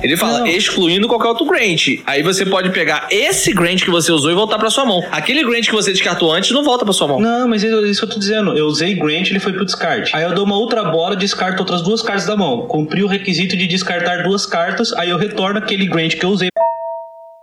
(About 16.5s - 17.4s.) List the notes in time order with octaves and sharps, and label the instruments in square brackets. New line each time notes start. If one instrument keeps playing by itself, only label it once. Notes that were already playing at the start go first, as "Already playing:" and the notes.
[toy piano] E5 A#5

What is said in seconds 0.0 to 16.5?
Ele fala, Não. excluindo qualquer outro Grant. Aí você pode pegar esse Grant que você usou e voltar pra sua mão. Aquele Grant que você descartou antes não volta pra sua mão. Não, mas isso isso eu tô dizendo. Eu usei Grant, ele foi pro descarte. Aí eu dou uma outra bola, descarto outras duas cartas da mão. Cumpri o requisito de descartar duas cartas, aí eu retorno aquele Grant que eu usei